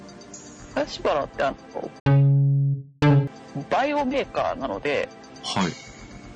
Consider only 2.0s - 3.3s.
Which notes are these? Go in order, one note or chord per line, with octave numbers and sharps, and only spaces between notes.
C#3
D3
C#3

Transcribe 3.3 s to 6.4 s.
バイオメーカーなので、はい。